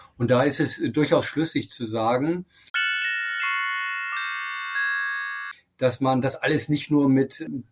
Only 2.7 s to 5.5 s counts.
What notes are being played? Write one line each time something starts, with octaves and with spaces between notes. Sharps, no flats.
F6 F#6 A6 C#7 E7 F#7
A#6 E7
C#6 C7 E7
D6 G6
G#6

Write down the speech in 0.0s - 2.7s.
Und da ist es durchaus schlüssig zu sagen,